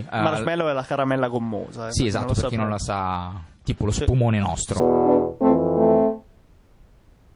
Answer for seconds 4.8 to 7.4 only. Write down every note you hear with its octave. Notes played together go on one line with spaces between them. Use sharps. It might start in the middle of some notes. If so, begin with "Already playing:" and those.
Already playing: E2 B2
B3 D4
F2 E3 A3 C4
A3 C4